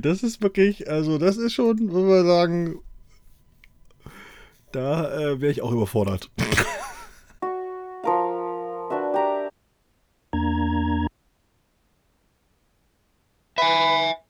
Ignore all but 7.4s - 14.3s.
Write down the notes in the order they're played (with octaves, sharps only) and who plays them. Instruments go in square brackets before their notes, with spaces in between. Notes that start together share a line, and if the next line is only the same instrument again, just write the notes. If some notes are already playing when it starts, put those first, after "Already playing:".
[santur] F#4 C#6
F3 A#4 F5
D4 F#4 B4 E5
G4 A#5 D6
[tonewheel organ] E2 A#3 D4 A#5 G#6
[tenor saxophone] B4 [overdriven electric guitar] E5 G#5